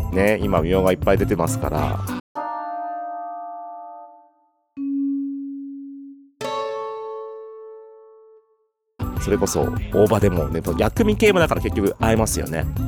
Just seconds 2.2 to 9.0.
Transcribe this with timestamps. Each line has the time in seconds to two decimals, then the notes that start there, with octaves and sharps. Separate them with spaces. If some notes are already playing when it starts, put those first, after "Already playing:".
2.35 D4 D#4 F5
4.77 C#4
6.41 A4 C#5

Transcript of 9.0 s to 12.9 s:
それこそ大葉でもね薬味系もだから結局合いますよね